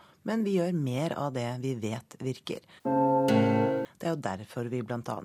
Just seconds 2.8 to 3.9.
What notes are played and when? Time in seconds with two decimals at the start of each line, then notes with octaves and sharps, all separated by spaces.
2.85 C#3 C5 A5
3.28 A2 A#4